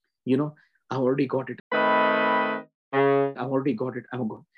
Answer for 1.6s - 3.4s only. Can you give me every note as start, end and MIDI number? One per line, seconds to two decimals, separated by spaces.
1.73 2.57 51
1.73 2.57 57
1.73 2.57 60
1.73 2.57 71
1.73 2.57 75
1.73 2.57 83
2.94 3.26 49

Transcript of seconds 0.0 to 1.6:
You know, I've already got it.